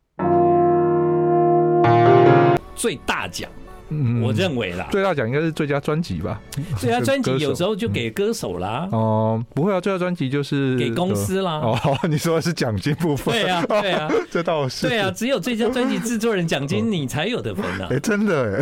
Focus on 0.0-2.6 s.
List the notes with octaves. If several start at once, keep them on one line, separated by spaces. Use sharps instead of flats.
F#2 D#3 A#3 F4
A#2
C3
C#3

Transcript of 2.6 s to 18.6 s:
最大奖。我认为啦，最大奖应该是最佳专辑吧。最佳专辑 有时候就给歌手啦。哦，不会啊，最佳专辑就是给公司啦。哦，你说的是奖金部分？对啊，对啊， 这倒是。对啊，只有最佳专辑制作人奖金你才有的分啊。哎，真的哎。